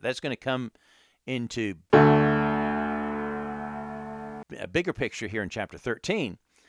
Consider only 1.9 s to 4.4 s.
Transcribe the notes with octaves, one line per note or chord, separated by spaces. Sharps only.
D2 D3 A3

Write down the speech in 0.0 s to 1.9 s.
That's going to come into